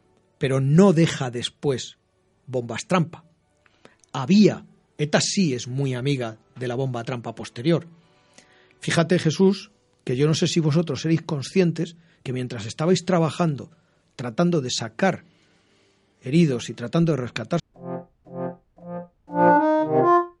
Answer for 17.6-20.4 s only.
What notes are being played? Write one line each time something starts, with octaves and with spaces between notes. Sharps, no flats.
C3 F3
C3 F3
A#2 F3
A#2 F3 D4
D#4
C3 D#3
F4